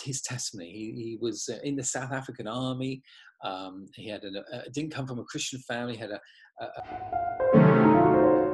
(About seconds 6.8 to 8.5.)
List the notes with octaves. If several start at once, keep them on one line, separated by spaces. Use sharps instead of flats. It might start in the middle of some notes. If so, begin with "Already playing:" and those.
Already playing: F#5
F#5
F5
C5
C3 D#3 F#3 A3 C#4 A4
D#4
F4
F#4
C5
C#5